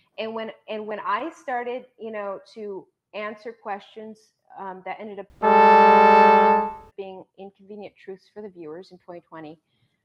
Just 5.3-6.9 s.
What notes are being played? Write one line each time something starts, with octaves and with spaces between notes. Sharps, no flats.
G3 G#3 A4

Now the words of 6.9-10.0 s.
being inconvenient truths for the viewers in 2020,